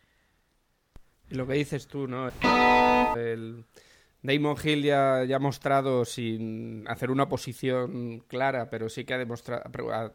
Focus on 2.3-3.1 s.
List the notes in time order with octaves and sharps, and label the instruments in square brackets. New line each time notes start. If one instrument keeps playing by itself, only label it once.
[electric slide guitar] B3 B4 [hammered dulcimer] D#4 A4 D#5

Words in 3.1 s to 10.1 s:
El, Damon Hill ya, ha mostrado, sin hacer una posición clara, pero sí que ha demostrado,